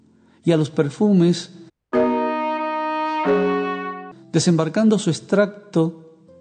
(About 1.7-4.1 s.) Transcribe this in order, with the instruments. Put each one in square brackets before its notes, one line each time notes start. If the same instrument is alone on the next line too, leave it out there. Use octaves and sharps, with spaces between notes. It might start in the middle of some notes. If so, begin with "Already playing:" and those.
[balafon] B3 F#4 A#4 D#5 [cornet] D#4
[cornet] D#4
[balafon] F#3 C#4 G#4 C#5 [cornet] F#4